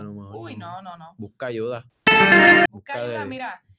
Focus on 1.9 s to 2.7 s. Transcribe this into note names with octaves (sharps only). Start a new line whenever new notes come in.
A4
G3
F4
D#4
F4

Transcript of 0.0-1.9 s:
no, Uy, no, no, no. Busca ayuda.